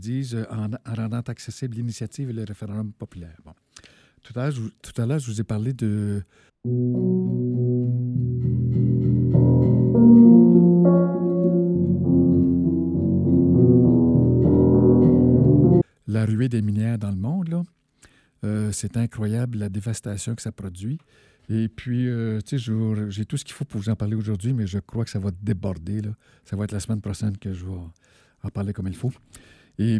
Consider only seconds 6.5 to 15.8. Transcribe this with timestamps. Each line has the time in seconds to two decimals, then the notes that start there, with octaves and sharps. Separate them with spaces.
6.64 B2
6.94 F#3
7.25 B2
7.54 B2
7.84 B2
8.14 E1
8.44 E1
8.75 E1
9.04 E1
9.34 E1
9.65 E1
9.94 A#3
10.25 F3
10.54 F3
10.85 C#4
11.14 F3
11.44 F3
11.74 F#1
12.04 F2
12.34 F2
12.64 E3
12.94 F#1
13.24 F2
13.54 B2
13.84 E2
14.14 E1
14.44 E1
14.74 B2
15.04 E1
15.34 D2
15.64 F3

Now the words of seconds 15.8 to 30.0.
la ruée des minières dans le monde. Euh, c'est incroyable la dévastation que ça produit. Et puis, euh, tu sais, j'ai tout ce qu'il faut pour vous en parler aujourd'hui, mais je crois que ça va déborder. Ça va être la semaine prochaine que je vais en parler comme il faut. Et